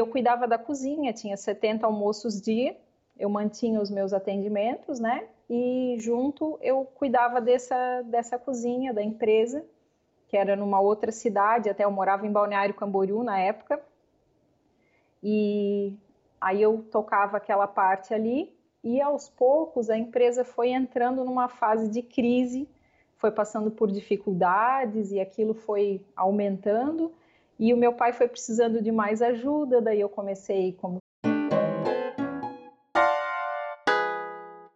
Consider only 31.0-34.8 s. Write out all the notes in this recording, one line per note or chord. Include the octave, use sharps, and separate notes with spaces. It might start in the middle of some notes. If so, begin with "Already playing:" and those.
A3 D4 G4
D#3 E3 G3 G#3 C4 C#5
B3 C4 A4 C5 G#5 A5
E2 C#4
G#5
D5 F5 F#5 A5 C6 A#6
F3 G#3 G#4 B4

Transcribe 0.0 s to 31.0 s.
eu cuidava da cozinha, tinha 70 almoços dia, eu mantinha os meus atendimentos, né? E junto eu cuidava dessa, dessa cozinha da empresa, que era numa outra cidade, até eu morava em Balneário Camboriú na época. E aí eu tocava aquela parte ali e aos poucos a empresa foi entrando numa fase de crise, foi passando por dificuldades e aquilo foi aumentando. E o meu pai foi precisando de mais ajuda, daí eu comecei como